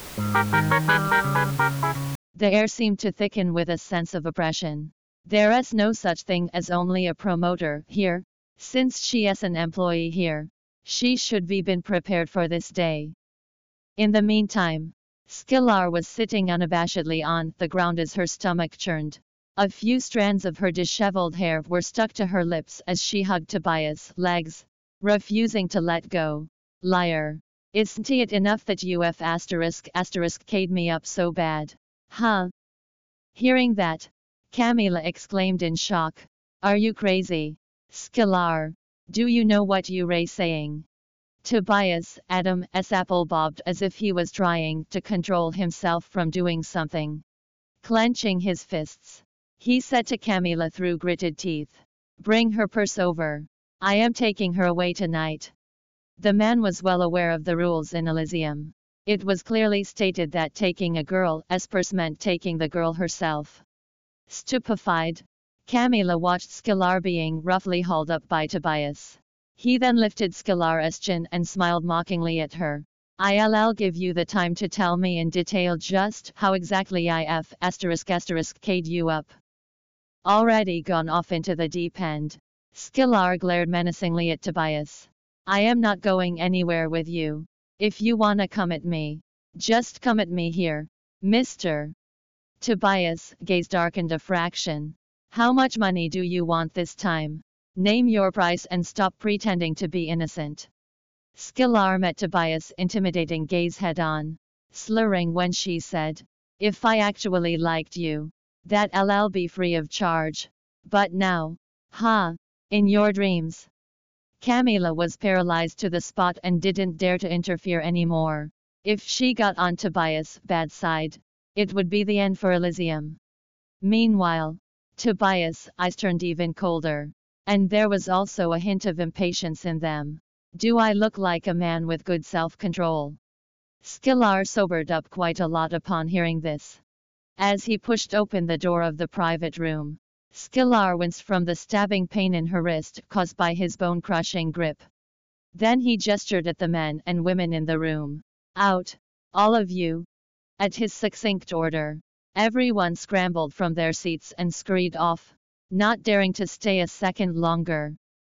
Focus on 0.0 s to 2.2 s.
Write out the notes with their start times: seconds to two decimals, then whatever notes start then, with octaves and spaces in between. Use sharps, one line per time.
0.18 G#2
0.35 G4 A#4
0.53 D#3 G4 A#4
0.71 A#4 C#5
0.88 G3 G#4 B4
1.11 G4 A#4
1.24 C#3
1.35 G#4 B4
1.59 C#3 G4 A#4
1.83 E4 G#4
1.95 C#3